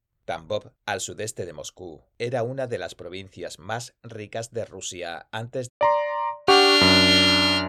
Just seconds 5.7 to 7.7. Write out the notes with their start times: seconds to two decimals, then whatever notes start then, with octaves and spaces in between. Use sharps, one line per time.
5.81 D5 A#5 C6
6.48 D4 G4 F#5 C#6 F6
6.81 F#2